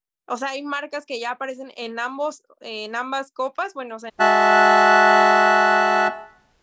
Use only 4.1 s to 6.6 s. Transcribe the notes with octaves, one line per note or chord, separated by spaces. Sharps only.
G#3 F#4 E5 A5 F#6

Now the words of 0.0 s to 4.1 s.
o sea, hay marcas que ya aparecen en ambos, en ambas copas, bueno, o sea,